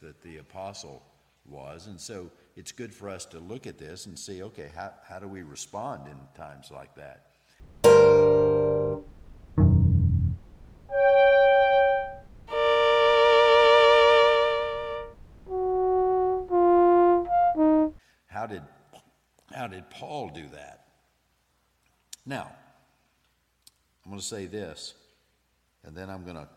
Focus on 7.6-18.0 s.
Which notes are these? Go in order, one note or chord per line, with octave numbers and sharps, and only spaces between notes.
D2 G2 G3 A#4 C5
E1 F#2 D#3
C#5 G5
A#4 D5
F#4
F4
F5
D#4